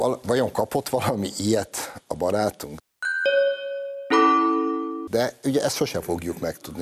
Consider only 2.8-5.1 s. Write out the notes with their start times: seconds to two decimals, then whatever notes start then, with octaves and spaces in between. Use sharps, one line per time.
3.02 F#6 G6
3.26 C#5
4.10 C#4 E4 A4 B5 D6